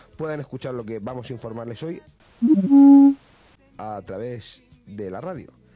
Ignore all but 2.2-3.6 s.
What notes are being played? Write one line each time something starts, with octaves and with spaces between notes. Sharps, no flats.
A#3
D#4
G3
F#3
C#4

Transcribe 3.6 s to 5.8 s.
a través de la radio.